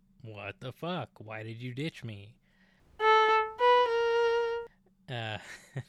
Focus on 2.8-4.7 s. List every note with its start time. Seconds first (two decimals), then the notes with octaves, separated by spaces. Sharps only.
3.01 A4
3.60 B4
3.89 A#4